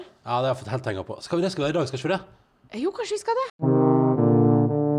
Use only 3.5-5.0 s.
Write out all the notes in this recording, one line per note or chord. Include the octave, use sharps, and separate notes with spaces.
C3 D#3
A#2 D3
D3